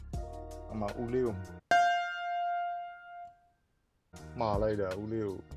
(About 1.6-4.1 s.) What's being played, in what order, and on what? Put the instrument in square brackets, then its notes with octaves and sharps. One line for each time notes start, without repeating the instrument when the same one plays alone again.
[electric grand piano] F5 G6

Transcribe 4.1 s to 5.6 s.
မှားလိုက်တာဦးလေးကို